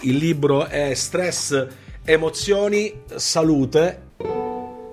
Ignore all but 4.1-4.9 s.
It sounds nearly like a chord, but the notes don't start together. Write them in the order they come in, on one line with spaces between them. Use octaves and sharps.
A#4 A4 B3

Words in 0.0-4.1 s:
Il libro è Stress, Emozioni, Salute.